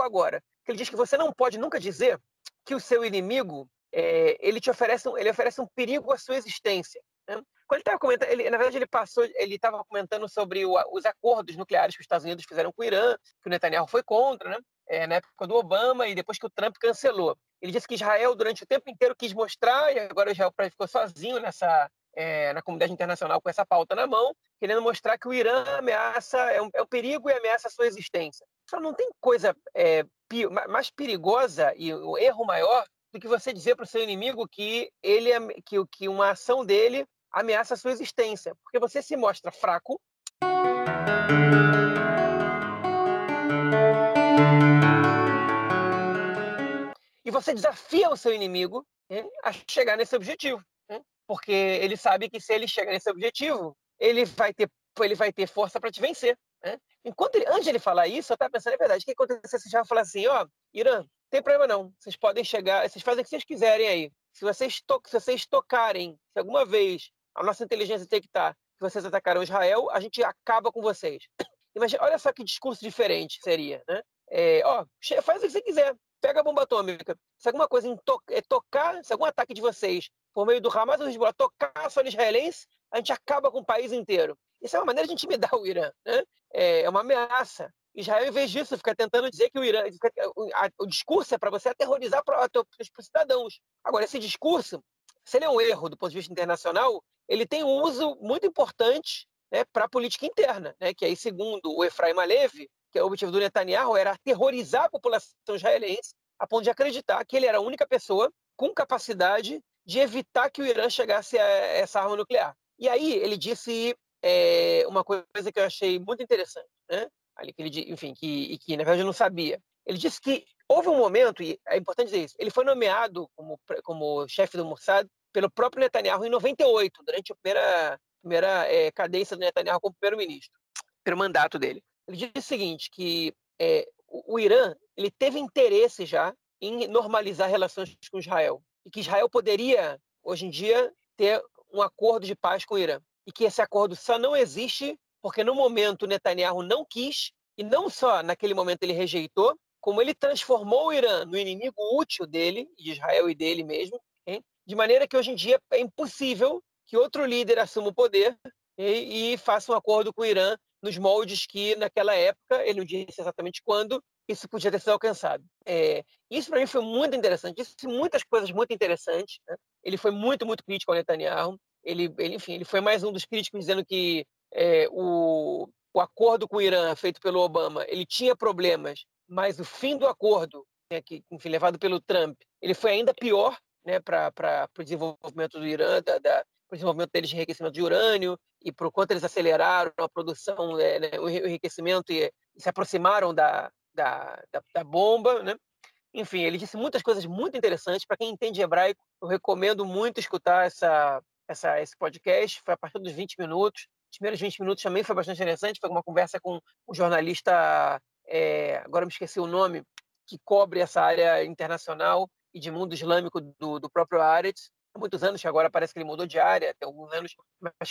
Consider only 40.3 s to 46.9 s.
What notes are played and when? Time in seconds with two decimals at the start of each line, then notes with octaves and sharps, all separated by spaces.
40.42 F#4
40.64 B3
40.86 E2
41.07 G#3
41.29 D3
41.52 G#3
41.73 G#3
41.96 E2
42.17 F#4
42.40 G#3
42.62 G#2
42.84 F#4
43.06 G#3
43.28 D4
43.49 D3
43.72 A3
43.93 A3
44.15 D4
44.37 D3
44.60 D3
44.82 A2
45.04 F#4
45.27 C#4
45.48 A2
45.70 F#3
45.92 F#4
46.15 G#3
46.36 G#3
46.58 C#4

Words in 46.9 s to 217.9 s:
e você desafia o seu inimigo né, a chegar nesse objetivo, né, porque ele sabe que se ele chegar nesse objetivo, ele vai ter ele vai ter força para te vencer. Né? Enquanto ele, antes de ele falar isso, eu estava pensando, é verdade, o que acontece se já falar assim, ó, Irã, tem problema não, vocês podem chegar, vocês fazem o que vocês quiserem aí. Se vocês, to se vocês tocarem, se alguma vez a nossa inteligência detectar que vocês atacaram Israel, a gente acaba com vocês. Imagina, olha só que discurso diferente seria, né? É, ó, faz o que você quiser, pega a bomba atômica. Se alguma coisa to é, tocar, se algum ataque de vocês por meio do Hamas ou Hezbollah tocar solo israelense, a gente acaba com o país inteiro. Isso é uma maneira de intimidar o Irã. Né? É uma ameaça. Israel, em vez disso, fica tentando dizer que o Irã. o discurso é para você aterrorizar os cidadãos. Agora, esse discurso, se ele é um erro do ponto de vista internacional, ele tem um uso muito importante né, para a política interna, né, que aí, segundo o Efraim Alevi, que é o objetivo do Netanyahu, era aterrorizar a população israelense a ponto de acreditar que ele era a única pessoa com capacidade de evitar que o Irã chegasse a essa arma nuclear. E aí ele disse é, uma coisa que eu achei muito interessante, né? Ali que ele, enfim, que, que na verdade eu não sabia. Ele disse que houve um momento, e é importante dizer isso, ele foi nomeado como, como chefe do Mossad pelo próprio Netanyahu em 98, durante a primeira, primeira é, cadência do Netanyahu como primeiro-ministro, pelo mandato dele. Ele disse o seguinte, que é, o, o Irã ele teve interesse já em normalizar relações com Israel e que Israel poderia, hoje em dia, ter um acordo de paz com o Irã. E que esse acordo só não existe porque no momento Netanyahu não quis, e não só naquele momento ele rejeitou, como ele transformou o Irã no inimigo útil dele, de Israel e dele mesmo, hein? de maneira que hoje em dia é impossível que outro líder assuma o poder e, e faça um acordo com o Irã nos moldes que, naquela época, ele não disse exatamente quando, isso podia ter sido alcançado. É, isso para mim foi muito interessante, disse muitas coisas muito interessantes. Né? Ele foi muito, muito crítico ao Netanyahu. Ele, ele, enfim, ele foi mais um dos críticos dizendo que é, o, o acordo com o Irã feito pelo Obama, ele tinha problemas, mas o fim do acordo, né, que, enfim, levado pelo Trump, ele foi ainda pior né, para o desenvolvimento do Irã, da, da para o desenvolvimento deles de enriquecimento de urânio e por quanto eles aceleraram a produção, né, né o enriquecimento e, e se aproximaram da, da, da, da bomba, né? Enfim, ele disse muitas coisas muito interessantes. Para quem entende hebraico, eu recomendo muito escutar essa, essa, esse podcast. Foi a partir dos 20 minutos. Os primeiros 20 minutos também foi bastante interessante. Foi uma conversa com um jornalista, é, agora me esqueci o nome, que cobre essa área internacional e de mundo islâmico do, do próprio Aretz. Há muitos anos, que agora parece que ele mudou de área, tem alguns anos, mas